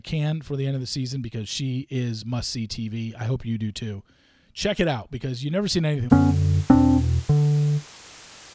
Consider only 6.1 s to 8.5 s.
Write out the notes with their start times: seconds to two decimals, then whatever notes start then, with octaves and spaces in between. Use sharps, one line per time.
6.11 F#2 D3 B3 C#4
6.70 E2 B2 C4 D4
7.29 D3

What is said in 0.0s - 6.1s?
can for the end of the season because she is must see TV. I hope you do too. Check it out because you've never seen anything